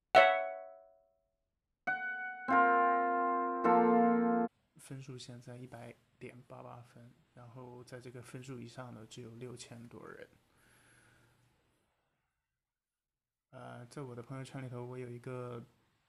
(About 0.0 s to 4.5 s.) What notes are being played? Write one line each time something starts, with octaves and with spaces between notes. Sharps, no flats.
C#5 E5 F#5
F#5
C4 F4 A#4
F3 A#3 F4 A4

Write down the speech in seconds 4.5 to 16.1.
分数线在一百点八八分，然后在这个分数以上的只有六千多人。呃，在我的朋友圈里头，我有一个。